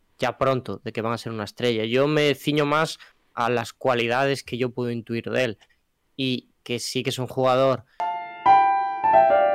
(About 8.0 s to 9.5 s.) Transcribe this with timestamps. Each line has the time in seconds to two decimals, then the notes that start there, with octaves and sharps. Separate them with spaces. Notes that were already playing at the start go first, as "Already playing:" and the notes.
Already playing: F5 A5
8.46 G5 B5
9.04 A5
9.13 E5 G5
9.30 D5 F5